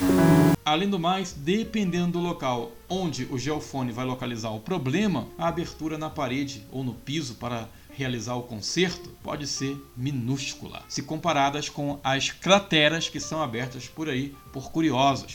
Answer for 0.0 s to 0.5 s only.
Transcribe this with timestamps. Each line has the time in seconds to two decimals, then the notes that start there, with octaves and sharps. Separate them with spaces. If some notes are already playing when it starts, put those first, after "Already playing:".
Already playing: F#2
0.09 F#3
0.18 E3
0.28 D3
0.38 C#3